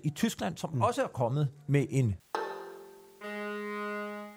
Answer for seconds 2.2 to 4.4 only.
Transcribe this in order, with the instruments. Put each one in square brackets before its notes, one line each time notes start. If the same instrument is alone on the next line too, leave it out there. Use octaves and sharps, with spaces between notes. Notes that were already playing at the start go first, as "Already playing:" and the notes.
[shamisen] F3 G3 A3
[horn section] G#3